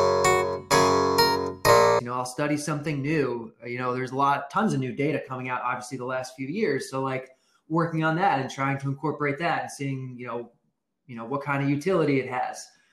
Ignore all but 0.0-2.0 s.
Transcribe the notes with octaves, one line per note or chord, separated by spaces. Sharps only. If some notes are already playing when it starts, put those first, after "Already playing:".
Already playing: F#2 C#3
F#4
F#2 C#3 G#4
A#4
A#1 A#2 D#5